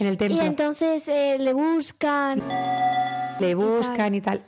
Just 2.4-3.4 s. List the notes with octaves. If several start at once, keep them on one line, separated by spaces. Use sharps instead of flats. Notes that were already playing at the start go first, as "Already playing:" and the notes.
Already playing: C3 F3 A#3 C#4
F#5
F#5
F#5
F#5
F#5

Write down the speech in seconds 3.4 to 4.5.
le y buscan y tal.